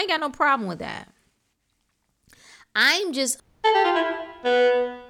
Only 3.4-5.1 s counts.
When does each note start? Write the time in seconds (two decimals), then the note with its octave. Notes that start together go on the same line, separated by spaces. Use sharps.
3.64 A4
3.74 G4
3.84 F4
3.95 E4
4.45 B3